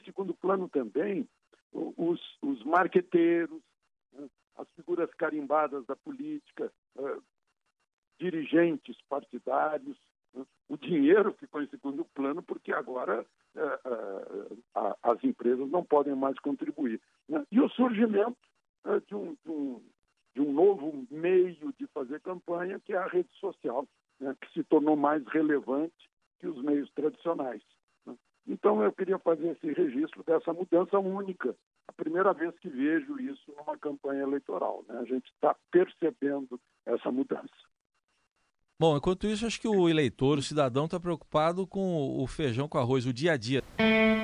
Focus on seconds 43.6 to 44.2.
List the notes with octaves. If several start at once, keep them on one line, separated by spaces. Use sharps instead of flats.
A3